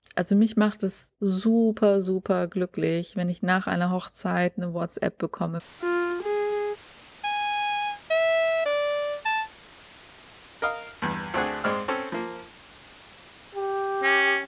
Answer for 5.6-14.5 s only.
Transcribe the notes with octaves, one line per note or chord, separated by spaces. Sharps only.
F4
G#4
G#5
E5
D5
A5
A#4 D#5 F5
E2 G2
D2 A3 C4 D4 G#4 F#5
G#2 G#3 C4 D5 F6
C4 C#4 A4
F3 A#3
G4
C#4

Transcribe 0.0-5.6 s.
Also mich macht es super, super glücklich, wenn ich nach einer Hochzeit eine WhatsApp bekomme,